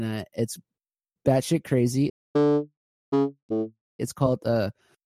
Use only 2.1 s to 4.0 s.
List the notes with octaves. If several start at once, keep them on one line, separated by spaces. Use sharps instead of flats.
D3
C#3
A2